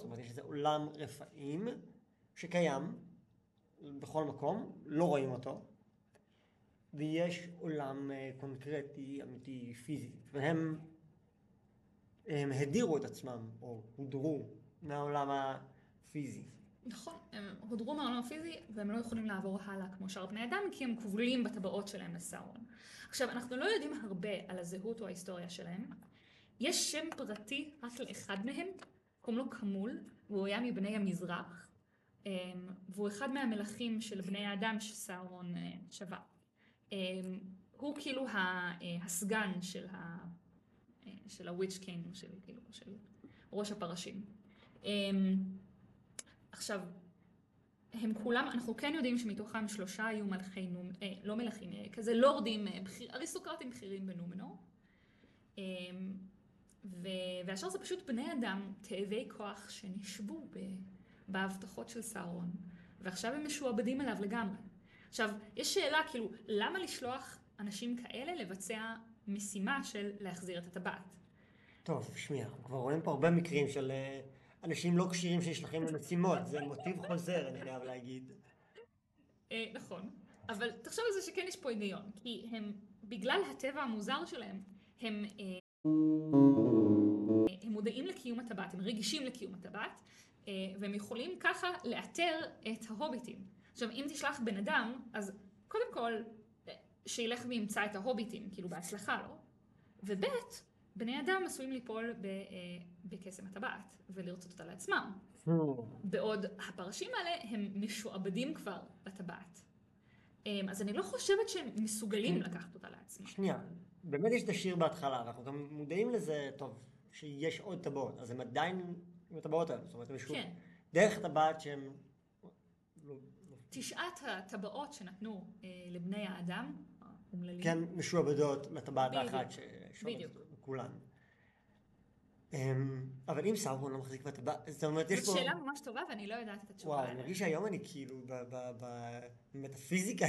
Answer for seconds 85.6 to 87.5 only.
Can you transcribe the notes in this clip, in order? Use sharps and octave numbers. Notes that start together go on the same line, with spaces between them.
D#3
C#3
A2
B2
A2
G#2
A2